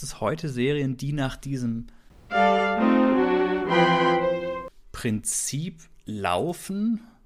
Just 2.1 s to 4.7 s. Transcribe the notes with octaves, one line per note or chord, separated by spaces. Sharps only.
G3 A4 D5 F5
A3 C4 D#4 F4
F#3 D4 F#4
E3 F3 C4 G5 B5 C6
C5